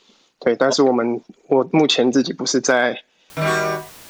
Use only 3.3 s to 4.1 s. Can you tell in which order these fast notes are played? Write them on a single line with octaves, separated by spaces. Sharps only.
D#3 G3 F#4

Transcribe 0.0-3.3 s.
对，但是我们我目前自己不是在。